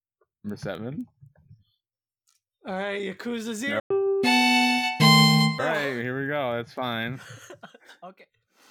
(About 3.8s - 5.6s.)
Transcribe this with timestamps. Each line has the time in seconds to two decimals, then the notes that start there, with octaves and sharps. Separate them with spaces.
3.90 G4
4.23 B3 F#5 A5
5.00 D#3 A3 G5 C6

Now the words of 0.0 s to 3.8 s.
Number seven. All right, Yakuza Zero.